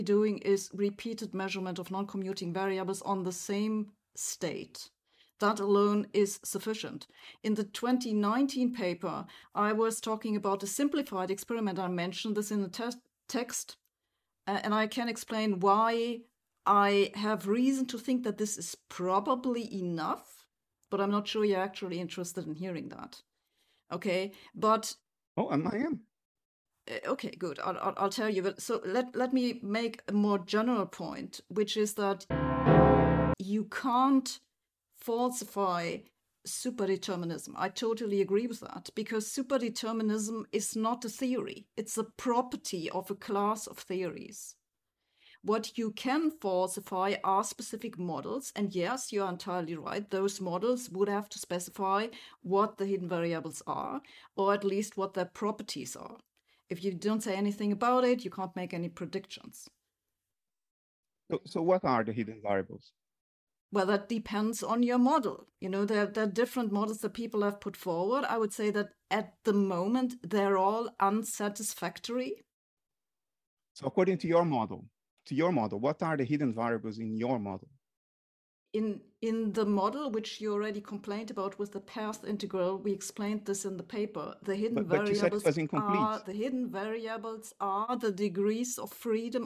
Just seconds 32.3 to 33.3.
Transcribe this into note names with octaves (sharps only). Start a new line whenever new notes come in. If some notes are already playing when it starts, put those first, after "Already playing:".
Already playing: D2 C3 E3 C4
D2 C3 E3 G#3 C4